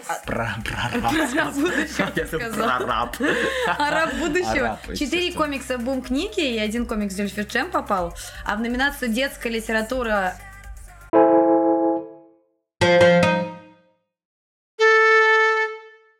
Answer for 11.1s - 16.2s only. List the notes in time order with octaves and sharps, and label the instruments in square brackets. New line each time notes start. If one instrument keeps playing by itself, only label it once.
[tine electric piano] E4 A4 C5 G#5
[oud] F3
F3
D#4
[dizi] A4